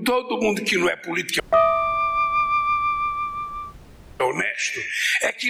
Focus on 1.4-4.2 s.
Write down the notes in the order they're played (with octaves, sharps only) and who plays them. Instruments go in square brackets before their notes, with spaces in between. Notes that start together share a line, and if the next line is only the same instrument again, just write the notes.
[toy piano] E5 D#6 [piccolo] D6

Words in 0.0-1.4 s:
todo mundo que não é político